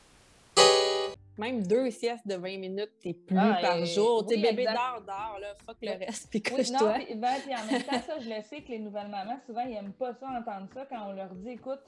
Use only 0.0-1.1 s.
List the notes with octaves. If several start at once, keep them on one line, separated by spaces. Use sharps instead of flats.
G4 G#4 B4 C#5 D#5 G#5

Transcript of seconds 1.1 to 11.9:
même deux siestes de 20 minutes, t'es plus ah, par jour. Tes bébé dort, dort, là, fuck le reste, puis couche-toi. Oui, ben, en même temps, ça, je le sais que les nouvelles mamans, souvent, ils n'aiment pas ça, entendre ça, quand on leur dit, écoute,